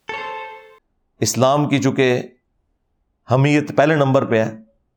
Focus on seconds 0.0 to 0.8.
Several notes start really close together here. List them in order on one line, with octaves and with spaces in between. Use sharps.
A4 C#5 C5